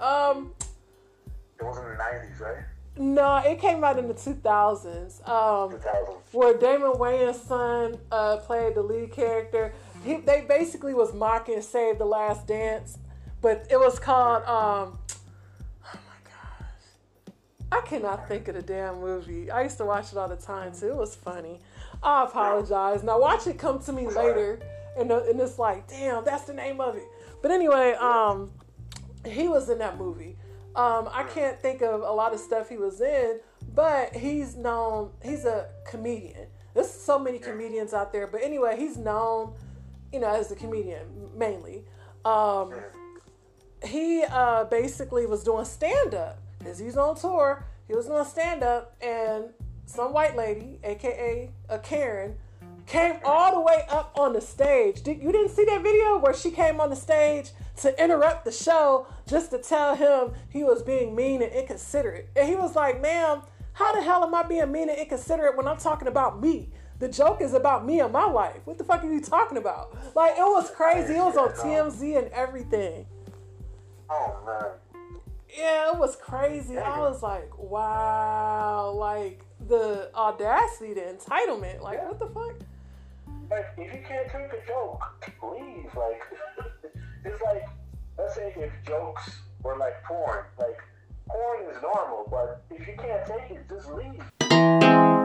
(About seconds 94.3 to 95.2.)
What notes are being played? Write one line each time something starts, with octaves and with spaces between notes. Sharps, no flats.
B5
E3 A#5 C6
G#3 C4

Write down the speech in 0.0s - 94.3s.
Um. It was in the nineties, right? No, it came out in the 2000s. Um, where Damon Wayans' son uh, played the lead character. He, they basically was mocking Save the Last Dance, but it was called. Um, oh my gosh, I cannot think of the damn movie. I used to watch it all the time too. It was funny. I apologize. Now watch it come to me later, and uh, and it's like, damn, that's the name of it. But anyway, um, he was in that movie. Um, I can't think of a lot of stuff he was in, but he's known. He's a comedian. There's so many comedians out there, but anyway, he's known, you know, as a comedian mainly. Um, he uh, basically was doing stand up because he's on tour. He was doing stand up, and some white lady, aka a Karen, came all the way up on the stage. Did, you didn't see that video where she came on the stage to interrupt the show just to tell him he was being mean and inconsiderate. And he was like, ma'am, how the hell am I being mean and inconsiderate when I'm talking about me? The joke is about me and my life. What the fuck are you talking about? Like, it was crazy. It was on TMZ and everything. Oh, man. Yeah, it was crazy. I was like, wow. Like, the audacity, the entitlement. Like, what the fuck? Like, if you can't take a joke, please, Like, it's like, let's say if jokes were like porn, like, porn is normal, but if you can't take it, just leave.